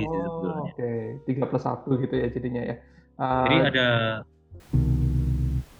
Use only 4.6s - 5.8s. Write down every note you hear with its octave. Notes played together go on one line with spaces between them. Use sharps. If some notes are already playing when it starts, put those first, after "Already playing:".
C2 B2 D#3